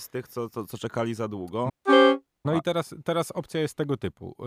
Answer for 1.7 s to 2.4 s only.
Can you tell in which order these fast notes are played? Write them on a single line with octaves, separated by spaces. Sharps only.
G4 C#4 C5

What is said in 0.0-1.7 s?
z tych, co, co, co czekali za długo.